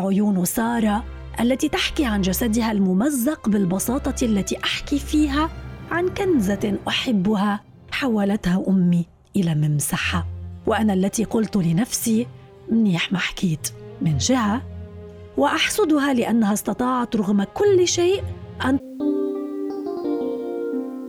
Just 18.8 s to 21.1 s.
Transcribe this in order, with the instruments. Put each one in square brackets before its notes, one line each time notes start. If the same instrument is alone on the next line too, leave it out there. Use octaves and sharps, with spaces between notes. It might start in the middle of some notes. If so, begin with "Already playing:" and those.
Already playing: [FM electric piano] C4
[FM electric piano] D4 [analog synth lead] G4
[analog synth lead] G4
[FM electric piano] G4
F4
F4
[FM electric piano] D4 [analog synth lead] A#4
[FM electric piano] C4
[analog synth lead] A#4
C4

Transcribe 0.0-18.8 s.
عيون سارة التي تحكي عن جسدها الممزق بالبساطة التي أحكي فيها عن كنزة أحبها حولتها أمي إلى ممسحة. وأنا التي قلت لنفسي منيح ما حكيت من جهه وأحسدها لأنها استطاعت رغم كل شيء أن